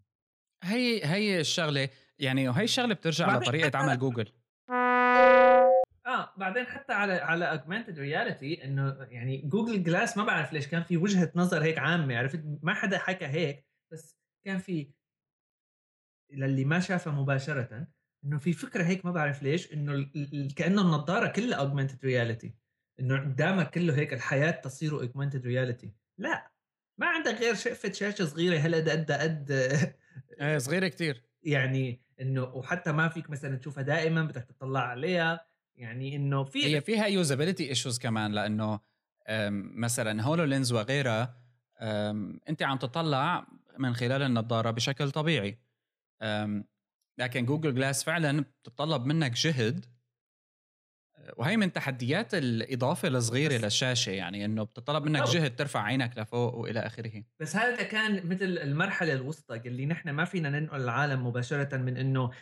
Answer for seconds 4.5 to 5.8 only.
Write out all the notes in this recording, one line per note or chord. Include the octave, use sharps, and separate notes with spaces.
B3
C5 F#5